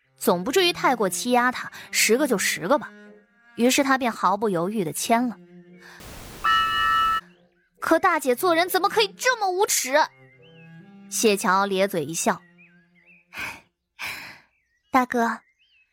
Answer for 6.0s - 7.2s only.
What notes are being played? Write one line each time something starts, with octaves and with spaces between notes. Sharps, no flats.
D6 E6 A6 A#6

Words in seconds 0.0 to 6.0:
总不至于太过欺压他，十个就十个吧。于是他便毫不犹豫的签了。